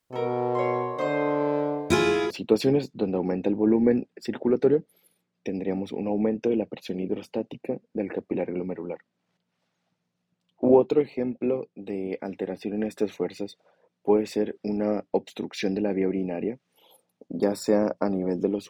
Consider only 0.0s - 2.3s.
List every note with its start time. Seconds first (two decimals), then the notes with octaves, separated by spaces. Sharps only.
0.13 B2 A4 A#4
0.55 C#5 C6
0.98 D3 C5 D#5 C6
1.90 E4 F4 G#4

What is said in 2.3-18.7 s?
situaciones donde aumenta el volumen circulatorio, tendríamos un aumento de la presión hidrostática del capilar glomerular. U otro ejemplo de alteración en estas fuerzas puede ser una obstrucción de la vía urinaria, ya sea a nivel de los